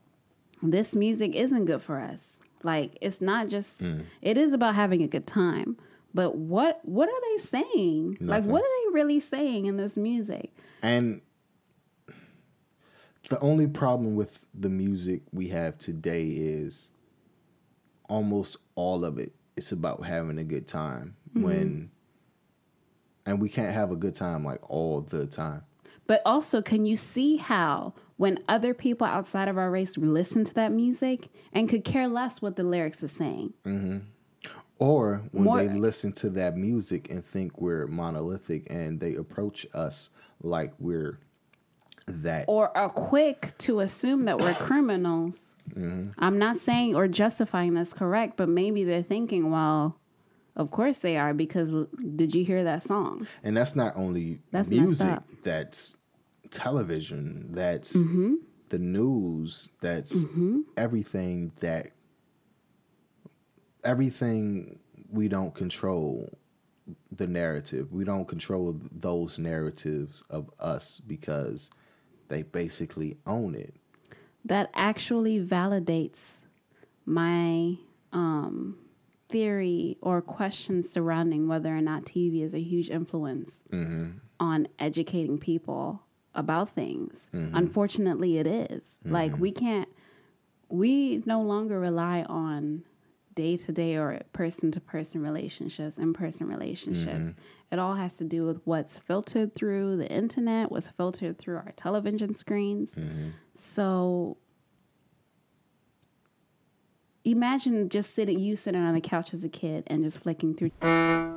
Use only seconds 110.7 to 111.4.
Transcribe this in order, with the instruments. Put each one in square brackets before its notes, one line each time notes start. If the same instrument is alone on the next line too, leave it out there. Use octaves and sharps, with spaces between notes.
[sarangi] E3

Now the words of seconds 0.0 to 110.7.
this music isn't good for us. Like it's not just mm. it is about having a good time. But what what are they saying? Like what are they really saying in this music? And the only problem with the music we have today is almost all of it it's about having a good time mm-hmm. when and we can't have a good time like all the time. But also, can you see how when other people outside of our race listen to that music and could care less what the lyrics are saying? Mm-hmm. Or when More- they listen to that music and think we're monolithic and they approach us like we're that. or are quick to assume that we're criminals. Mm-hmm. I'm not saying or justifying that's correct, but maybe they're thinking, well, of course they are because did you hear that song? And that's not only That's music, that's television, that's Mm-hmm. the news, that's everything that everything we don't control the narrative. We don't control those narratives of us because they basically own it. That actually validates my um, theory or questions surrounding whether or not TV is a huge influence on educating people about things. Unfortunately, it is. Like, we can't, we no longer rely on day to day or person to person relationships, in person relationships. It all has to do with what's filtered through the internet, what's filtered through our television screens. So imagine just sitting, you sitting on the couch as a kid and just flicking through